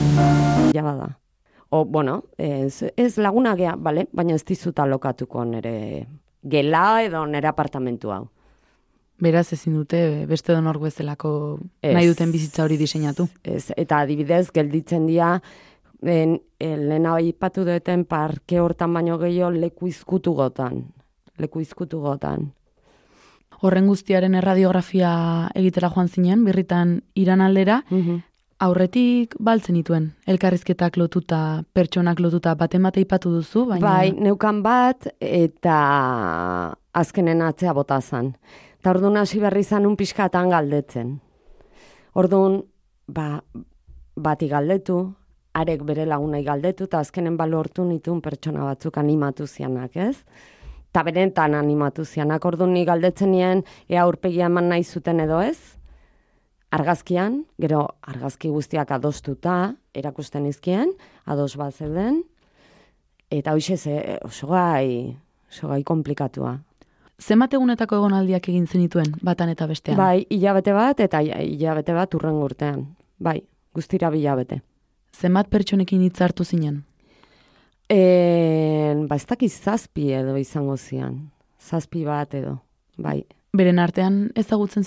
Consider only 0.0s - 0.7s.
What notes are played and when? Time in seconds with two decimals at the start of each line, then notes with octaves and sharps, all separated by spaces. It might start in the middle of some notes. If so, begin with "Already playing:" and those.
Already playing: D2 D3 F3
0.17 D4 F4
0.56 B3 D#4